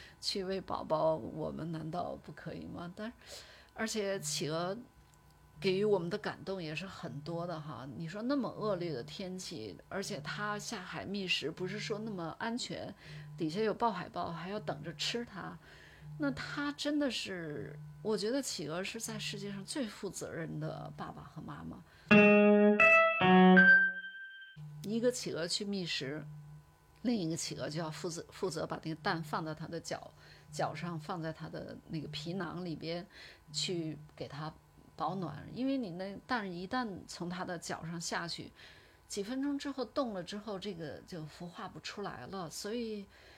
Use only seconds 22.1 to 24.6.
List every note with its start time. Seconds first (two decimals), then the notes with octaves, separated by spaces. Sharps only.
22.11 G#3
22.80 E5
23.21 F#3
23.57 G6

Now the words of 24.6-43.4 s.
一个企鹅去觅食，另一个企鹅就要负责负责把那个蛋放在它的脚脚上，放在它的那个皮囊里边去给它保暖。因为你那蛋一旦从它的脚上下去，几分钟之后冻了之后，这个就孵化不出来了。所以。